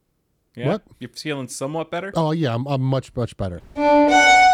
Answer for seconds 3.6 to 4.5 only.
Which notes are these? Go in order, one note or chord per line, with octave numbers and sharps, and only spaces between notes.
D4
F#5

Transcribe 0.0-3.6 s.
Yeah. what? You feeling somewhat better? Oh yeah, I'm, I'm much much better.